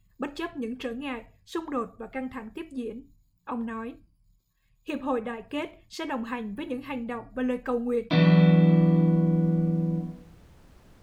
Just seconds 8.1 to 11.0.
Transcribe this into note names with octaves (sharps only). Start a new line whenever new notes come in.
E3 F#3 B3 D4 E4